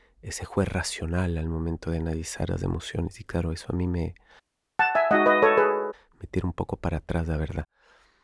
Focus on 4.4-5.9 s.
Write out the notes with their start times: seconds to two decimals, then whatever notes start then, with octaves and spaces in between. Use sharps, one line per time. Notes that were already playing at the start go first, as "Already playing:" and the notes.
4.79 F#5 A5
4.95 E5 G#5
5.11 G#3 D#4 F#4 D#5 F#5
5.26 B4 D#5
5.42 A4 C#5
5.57 G#4 B4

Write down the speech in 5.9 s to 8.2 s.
me tira un poco para atrás, la verdad.